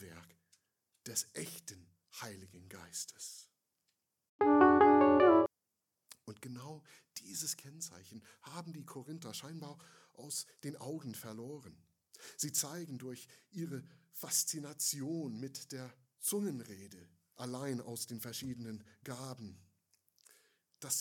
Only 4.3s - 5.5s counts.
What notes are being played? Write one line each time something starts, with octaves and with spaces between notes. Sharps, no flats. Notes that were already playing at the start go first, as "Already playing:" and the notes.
D4 G#4
F#4
D4 G#4
C#5
F#4 D5
E4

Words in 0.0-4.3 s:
Werk des echten Heiligen Geistes.